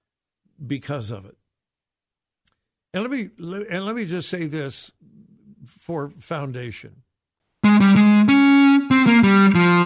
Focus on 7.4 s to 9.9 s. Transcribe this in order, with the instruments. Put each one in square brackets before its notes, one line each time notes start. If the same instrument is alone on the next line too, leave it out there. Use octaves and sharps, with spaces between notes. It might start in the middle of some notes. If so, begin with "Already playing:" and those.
[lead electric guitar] G#3
G3
G#3
C#4
C4
A#3
G3
F3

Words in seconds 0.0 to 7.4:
because of it. And let me and let me just say this for foundation.